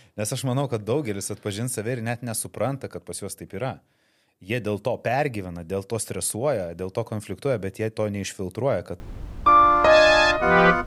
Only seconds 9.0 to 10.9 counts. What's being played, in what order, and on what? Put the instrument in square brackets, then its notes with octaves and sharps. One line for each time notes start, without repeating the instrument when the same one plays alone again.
[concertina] D4 F4 [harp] D6
[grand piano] D#5 [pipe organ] G#5 A5
[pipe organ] F3 G4 B4 [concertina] B3 F4 F#5